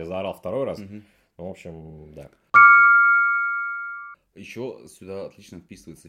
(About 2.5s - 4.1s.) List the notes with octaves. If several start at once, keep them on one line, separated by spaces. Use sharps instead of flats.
D6 F6 C#7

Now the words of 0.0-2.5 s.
заорал второй раз. Мгм. Ну, в общем, да.